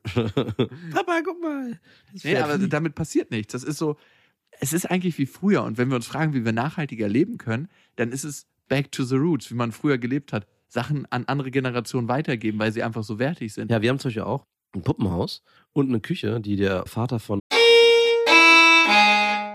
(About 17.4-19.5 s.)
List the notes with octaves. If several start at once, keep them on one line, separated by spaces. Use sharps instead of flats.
A#4
E4
G#3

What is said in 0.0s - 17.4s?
Papa, guck mal. Nee, aber damit passiert nichts. Das ist so, es ist eigentlich wie früher. Und wenn wir uns fragen, wie wir nachhaltiger leben können, dann ist es back to the roots, wie man früher gelebt hat. Sachen an andere Generationen weitergeben, weil sie einfach so wertig sind. Ja, wir haben zum Beispiel auch ein Puppenhaus und eine Küche, die der Vater von